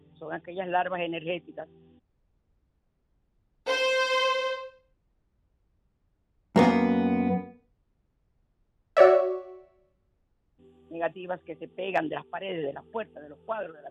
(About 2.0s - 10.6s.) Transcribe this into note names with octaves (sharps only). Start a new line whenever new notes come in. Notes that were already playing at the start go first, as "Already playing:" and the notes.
C5
F#2 A#3 B3
F#4 C#5 D5 E5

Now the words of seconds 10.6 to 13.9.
negativas que se pegan de las paredes, de las puertas, de los cuadros, de la